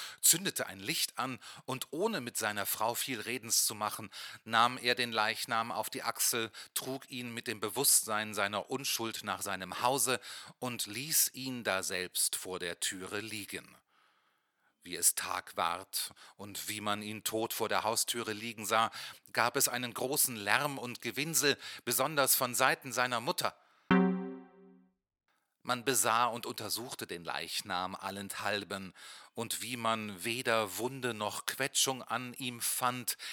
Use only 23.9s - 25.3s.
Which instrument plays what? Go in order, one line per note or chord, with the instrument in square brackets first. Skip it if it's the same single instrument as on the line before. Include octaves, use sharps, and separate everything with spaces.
[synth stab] F#3 C4 G4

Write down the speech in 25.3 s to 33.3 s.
Man besah und untersuchte den Leichnam allenthalben, und wie man weder Wunde noch Quetschung an ihm fand,